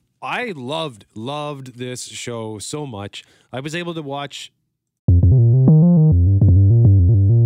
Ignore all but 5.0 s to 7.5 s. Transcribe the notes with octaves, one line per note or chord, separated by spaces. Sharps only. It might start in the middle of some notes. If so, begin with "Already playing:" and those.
F2
F2
C3
A#2
C3
D#3
F3
D#3
F2
G2
G2
F2
G2
A#2
G2
F2
A#2
G2
A#2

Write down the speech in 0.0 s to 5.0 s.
I loved loved this show so much. I was able to watch